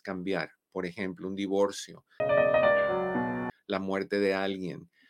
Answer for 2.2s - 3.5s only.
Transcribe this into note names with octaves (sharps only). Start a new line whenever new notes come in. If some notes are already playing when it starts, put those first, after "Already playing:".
Already playing: E1 C#3 D#5
D5
E2 D#5
D#5
C#2 D5
F#3
B2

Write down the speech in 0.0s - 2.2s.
cambiar. Por ejemplo, un divorcio,